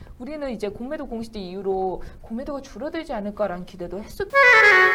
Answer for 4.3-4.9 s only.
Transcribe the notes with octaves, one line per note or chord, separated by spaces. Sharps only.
C#5
B4
A4
G#4
F#4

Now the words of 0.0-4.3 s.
우리는 이제 공매도 공시제 이후로 공매도가 줄어들지 않을까라는 기대도 했을